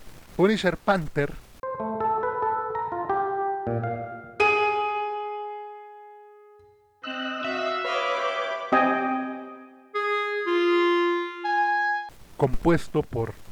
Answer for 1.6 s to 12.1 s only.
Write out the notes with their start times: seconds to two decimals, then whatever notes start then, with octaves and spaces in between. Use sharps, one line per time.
1.63 C5
1.80 A3
2.00 A4
2.23 B4
2.42 A4
2.75 A#5
2.92 F4
3.10 G4
3.67 A#2
3.84 F5
4.40 G#4 D#7
7.04 C4 D#5 E6 F#6
7.44 F#4 E5 F5
7.85 B4 C#5 D#5 F5 B5 D6
8.15 G4
8.72 C4 G4 D#5 G5 G#5
9.95 G#4
10.47 F4
11.45 G#5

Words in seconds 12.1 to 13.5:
compuesto por